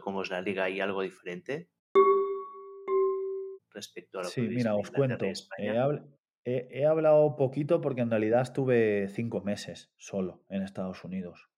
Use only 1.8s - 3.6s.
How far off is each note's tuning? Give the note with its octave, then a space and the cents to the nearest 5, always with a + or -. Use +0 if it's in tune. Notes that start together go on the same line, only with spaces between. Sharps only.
G4 +5
G4 -30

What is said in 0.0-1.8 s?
¿Cómo es la liga? ¿Hay algo diferente